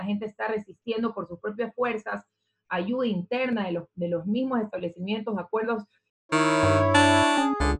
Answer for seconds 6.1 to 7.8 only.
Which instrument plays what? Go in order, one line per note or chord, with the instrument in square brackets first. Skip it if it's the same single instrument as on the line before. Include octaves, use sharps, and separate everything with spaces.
[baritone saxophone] D#3 [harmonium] E4 C#5
[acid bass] G2
[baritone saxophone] D4
[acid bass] C#4 [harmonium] G#4
[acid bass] C#2 [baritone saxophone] D3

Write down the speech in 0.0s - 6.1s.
gente está resistiendo por sus propias fuerzas, ayuda interna de los, de los mismos establecimientos, acuerdos